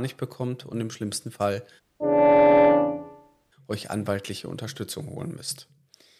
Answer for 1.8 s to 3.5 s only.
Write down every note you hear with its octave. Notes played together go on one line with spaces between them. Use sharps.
E2 C#3 D4